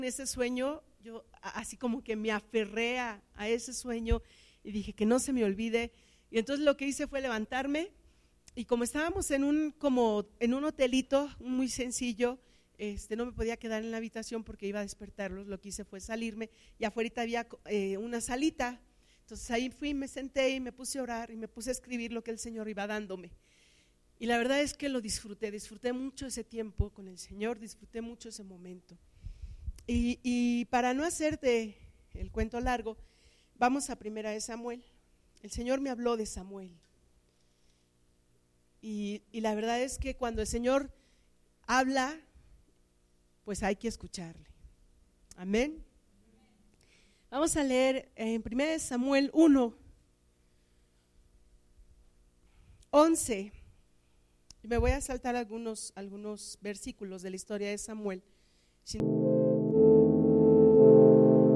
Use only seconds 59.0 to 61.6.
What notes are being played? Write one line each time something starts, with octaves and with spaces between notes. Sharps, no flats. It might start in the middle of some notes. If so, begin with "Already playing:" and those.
Already playing: C3 D#3 A3
C5
E2 D#3 A3 C4 A4
A4
C3 D#3 A3 C4